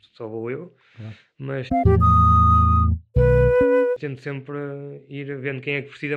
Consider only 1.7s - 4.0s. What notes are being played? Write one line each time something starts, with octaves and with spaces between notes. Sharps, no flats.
C4 F5
E2 A2 F3 G4
D#6
B1 D#3 B4
C#4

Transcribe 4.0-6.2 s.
tento sempre ir vendo quem é que precisa